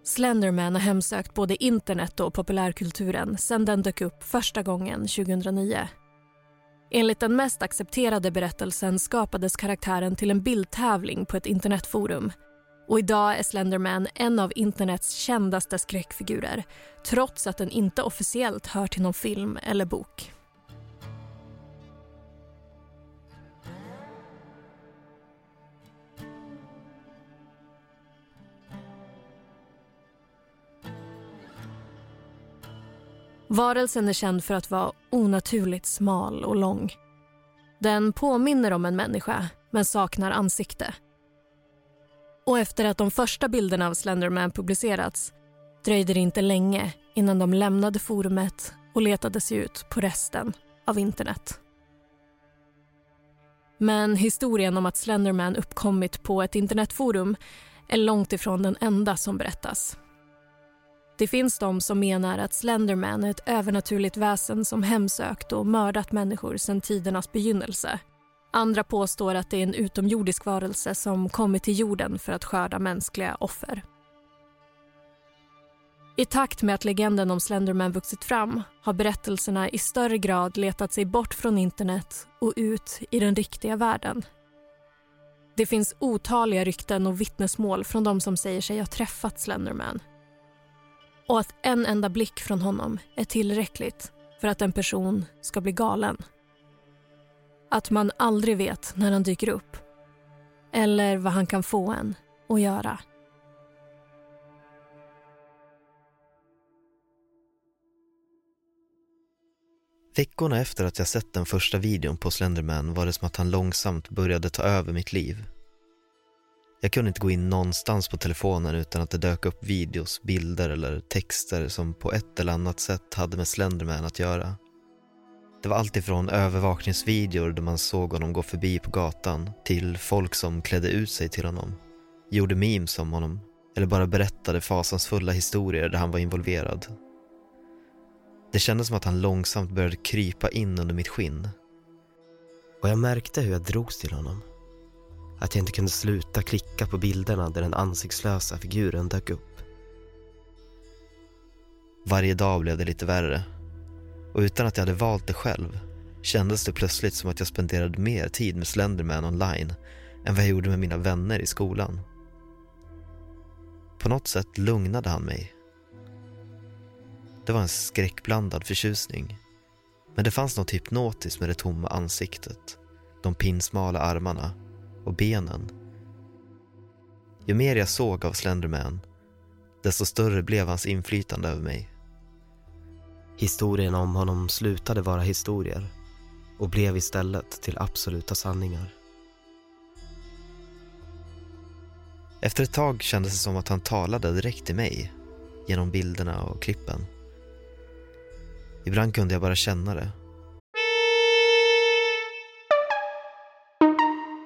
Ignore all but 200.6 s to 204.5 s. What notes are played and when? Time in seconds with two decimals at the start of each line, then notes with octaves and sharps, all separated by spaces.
200.76 A4 A#4
202.71 D5
202.90 G#5
203.81 D#4
203.99 A#5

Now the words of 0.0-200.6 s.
Slenderman har hemsökt både internet och populärkulturen sedan den dök upp första gången 2009. Enligt den mest accepterade berättelsen skapades karaktären till en bildtävling på ett internetforum och idag är Slenderman en av internets kändaste skräckfigurer trots att den inte officiellt hör till någon film eller bok. Varelsen är känd för att vara onaturligt smal och lång. Den påminner om en människa, men saknar ansikte. Och efter att de första bilderna av Slenderman publicerats dröjde det inte länge innan de lämnade forumet och letade sig ut på resten av internet. Men historien om att Slenderman uppkommit på ett internetforum är långt ifrån den enda som berättas. Det finns de som menar att Slenderman är ett övernaturligt väsen som hemsökt och mördat människor sedan tidernas begynnelse Andra påstår att det är en utomjordisk varelse som kommit till jorden för att skörda mänskliga offer. I takt med att legenden om Slenderman vuxit fram har berättelserna i större grad letat sig bort från internet och ut i den riktiga världen. Det finns otaliga rykten och vittnesmål från de som säger sig ha träffat Slenderman. Och att en enda blick från honom är tillräckligt för att en person ska bli galen. Att man aldrig vet när han dyker upp. Eller vad han kan få en att göra. Veckorna efter att jag sett den första videon på Slenderman var det som att han långsamt började ta över mitt liv. Jag kunde inte gå in någonstans på telefonen utan att det dök upp videos, bilder eller texter som på ett eller annat sätt hade med Slenderman att göra. Det var alltifrån övervakningsvideor där man såg honom gå förbi på gatan till folk som klädde ut sig till honom, gjorde memes om honom eller bara berättade fasansfulla historier där han var involverad. Det kändes som att han långsamt började krypa in under mitt skinn. Och jag märkte hur jag drogs till honom. Att jag inte kunde sluta klicka på bilderna där den ansiktslösa figuren dök upp. Varje dag blev det lite värre. Och utan att jag hade valt det själv kändes det plötsligt som att jag spenderade mer tid med Slenderman online än vad jag gjorde med mina vänner i skolan. På något sätt lugnade han mig. Det var en skräckblandad förtjusning. Men det fanns något hypnotiskt med det tomma ansiktet, de pinsmala armarna och benen. Ju mer jag såg av Slenderman, desto större blev hans inflytande över mig. Historierna om honom slutade vara historier och blev istället till absoluta sanningar. Efter ett tag kändes det som att han talade direkt till mig genom bilderna och klippen. Ibland kunde jag bara känna det.